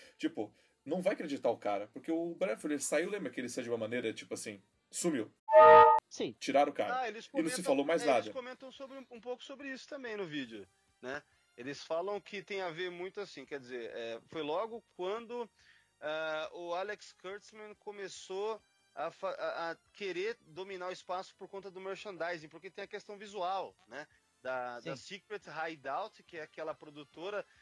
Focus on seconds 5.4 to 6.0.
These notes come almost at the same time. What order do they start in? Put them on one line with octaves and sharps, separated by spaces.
A5 D#5 D#6 A#4